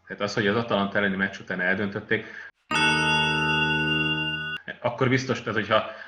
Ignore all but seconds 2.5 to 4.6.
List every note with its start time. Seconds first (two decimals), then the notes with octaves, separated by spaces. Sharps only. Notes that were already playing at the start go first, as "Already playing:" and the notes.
2.71 D#2 D#4 A4 D#6 F#6 F7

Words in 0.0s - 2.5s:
Tehát az, hogy az Atalanta elleni meccs után eldöntötték,